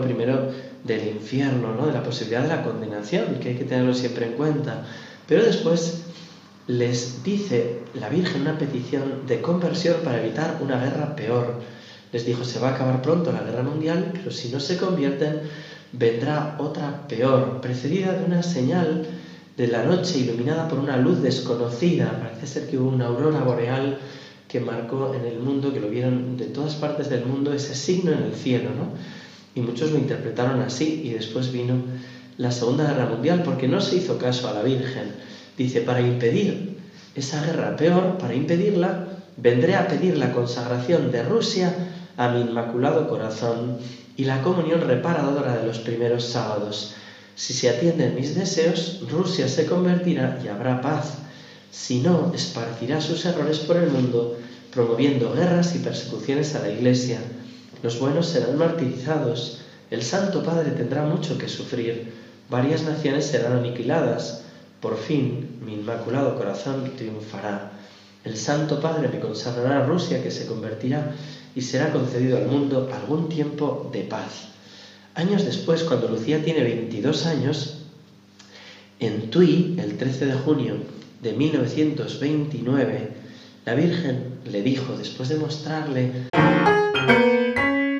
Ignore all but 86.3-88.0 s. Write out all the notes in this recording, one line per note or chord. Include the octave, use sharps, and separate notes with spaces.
D#2 D3 D#3 F3
G#4
C3 F6 D#7 G7
A#3 B3 B4 G6 C#7
C#4 B6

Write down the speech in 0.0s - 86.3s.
primero del infierno, ¿no? de la posibilidad de la condenación, que hay que tenerlo siempre en cuenta. Pero después les dice la Virgen una petición de conversión para evitar una guerra peor. Les dijo, se va a acabar pronto la guerra mundial, pero si no se convierten, vendrá otra peor, precedida de una señal de la noche iluminada por una luz desconocida. Parece ser que hubo una aurora boreal que marcó en el mundo, que lo vieron de todas partes del mundo, ese signo en el cielo, ¿no? Y muchos lo interpretaron así y después vino la Segunda Guerra Mundial porque no se hizo caso a la Virgen. Dice, para impedir esa guerra peor, para impedirla, vendré a pedir la consagración de Rusia a mi inmaculado corazón y la comunión reparadora de los primeros sábados. Si se atienden mis deseos, Rusia se convertirá y habrá paz. Si no, esparcirá sus errores por el mundo, promoviendo guerras y persecuciones a la Iglesia. Los buenos serán martirizados. El Santo Padre tendrá mucho que sufrir. Varias naciones serán aniquiladas. Por fin, mi inmaculado corazón triunfará. El Santo Padre me consagrará a Rusia, que se convertirá y será concedido al mundo algún tiempo de paz. Años después, cuando Lucía tiene 22 años, en Tui, el 13 de junio de 1929, la Virgen le dijo, después de mostrarle